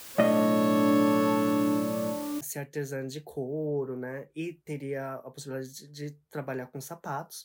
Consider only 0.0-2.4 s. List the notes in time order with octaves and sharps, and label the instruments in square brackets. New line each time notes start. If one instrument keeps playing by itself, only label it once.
[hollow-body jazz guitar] B1 A2 D#5 [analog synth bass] D4 [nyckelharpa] A4 C#5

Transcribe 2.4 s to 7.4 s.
ser artesã de couro, né? E teria a possibilidade de, de trabalhar com sapatos.